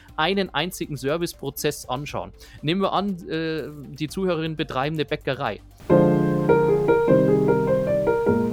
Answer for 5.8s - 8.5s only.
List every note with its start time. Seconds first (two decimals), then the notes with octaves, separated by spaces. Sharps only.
5.89 D3 F3 G#3 C5
6.49 A#4
6.68 G#4
6.88 A#4
7.07 C3 D#3 G3 C5
7.28 G#4
7.48 A#4
7.67 C5
7.87 D5
8.07 A#4
8.26 A#2 G#3 A#4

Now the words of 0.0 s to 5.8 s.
einen einzigen Serviceprozess anschauen. Nehmen wir an, äh, die Zuhörerinnen betreiben eine Bäckerei.